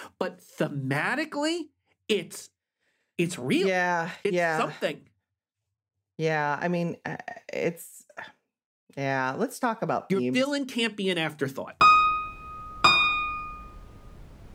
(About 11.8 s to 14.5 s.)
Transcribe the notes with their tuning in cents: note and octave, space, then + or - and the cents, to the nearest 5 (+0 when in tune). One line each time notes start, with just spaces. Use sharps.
D#6 +5
D#6 -20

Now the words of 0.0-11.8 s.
But thematically, it's it's real. yeah. It's yeah. something. Yeah. I mean, uh, it's. Yeah. Let's talk about Your themes. villain can't be an afterthought.